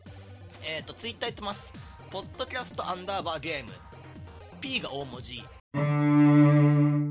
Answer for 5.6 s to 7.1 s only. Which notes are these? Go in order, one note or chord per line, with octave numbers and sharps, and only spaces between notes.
D3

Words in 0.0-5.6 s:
えっ、ー、と、ツイッター言ってます。ポッドキャストアンダーバーゲーム。P が大文字。